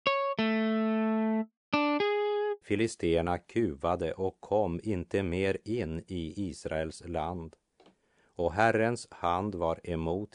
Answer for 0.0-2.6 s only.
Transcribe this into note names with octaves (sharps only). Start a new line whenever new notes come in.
C#5
A3
D4
G#4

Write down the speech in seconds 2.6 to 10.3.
filisterna kuvade och kom inte mer in i Israels land. Och Herrens hand var emot